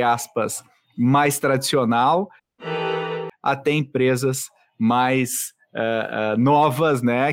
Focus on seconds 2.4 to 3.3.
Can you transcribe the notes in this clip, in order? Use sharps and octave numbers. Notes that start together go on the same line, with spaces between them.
D#3 E3 G4 A4 B4 A#5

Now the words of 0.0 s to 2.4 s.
aspas, mais tradicional